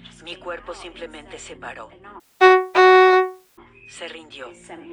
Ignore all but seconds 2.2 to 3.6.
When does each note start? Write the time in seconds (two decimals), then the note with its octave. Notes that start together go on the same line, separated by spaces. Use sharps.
2.41 F#4
2.75 F#4